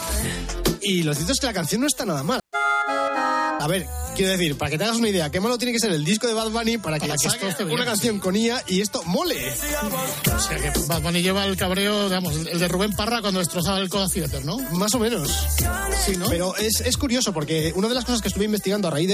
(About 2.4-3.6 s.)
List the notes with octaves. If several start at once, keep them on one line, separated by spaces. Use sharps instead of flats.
G#4 F5
C#4 G#4 E5 G#5
C4 D#4 D#5 G#5